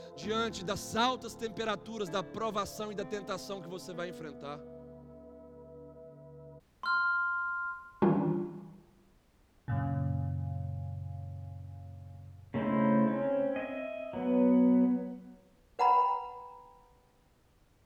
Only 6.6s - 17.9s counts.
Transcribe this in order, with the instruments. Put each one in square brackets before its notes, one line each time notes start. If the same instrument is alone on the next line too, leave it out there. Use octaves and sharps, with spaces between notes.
[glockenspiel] C6 F6
[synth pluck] D#3 E3 G3 C#4 D4 F4
[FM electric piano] F#2 A#2 C#3
[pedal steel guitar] C#3 A3 D#4 E4 C5
C4 C#4
D#5 E5
F#3 B3
[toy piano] B4 F#5 G5 A#5 B5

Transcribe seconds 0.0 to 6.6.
diante das altas temperaturas da provação e da tentação que você vai enfrentar.